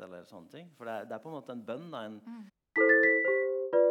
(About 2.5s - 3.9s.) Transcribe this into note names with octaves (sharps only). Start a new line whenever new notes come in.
E4 A4 C5 B6
A6
B6
G4 C5
F4 B4 D5